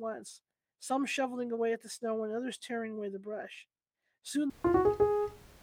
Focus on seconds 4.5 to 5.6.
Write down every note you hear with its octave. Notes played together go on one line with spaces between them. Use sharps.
F4
F#4
G#4
G#4